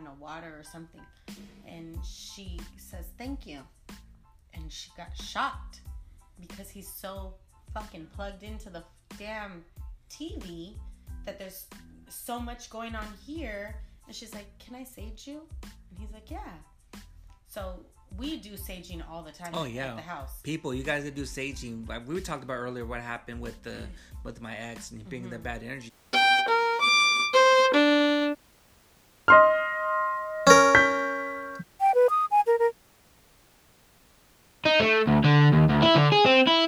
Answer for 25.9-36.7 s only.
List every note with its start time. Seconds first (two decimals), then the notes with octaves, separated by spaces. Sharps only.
26.13 G5
26.48 A#4
26.80 D6
27.33 C5
27.73 D4
29.28 D#5 C6 F6
30.47 C#4 A#4
30.75 G6 B6
31.81 G5
31.95 B4
32.10 D#6
32.31 G#5
32.47 A#4
32.59 A#4
34.65 D#4
34.80 A3
35.07 D2
35.24 D3
35.52 D#2
35.69 D2
35.82 E4
35.96 D3
36.12 G#4
36.26 C4
36.48 E4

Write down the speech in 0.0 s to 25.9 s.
know water or something, and she says thank you, and she got shocked because he's so fucking plugged into the damn TV that there's so much going on here, and she's like, "Can I save you?" And he's like, "Yeah." So we do saging all the time Oh at yeah, the house. People, you guys that do saging, like we talked about earlier, what happened with the with my ex and bringing the bad energy.